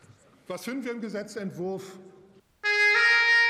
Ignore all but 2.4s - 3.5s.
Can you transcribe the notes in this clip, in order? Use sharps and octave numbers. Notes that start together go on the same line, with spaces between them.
G#4
A#4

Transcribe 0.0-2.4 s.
Was finden wir im Gesetzentwurf?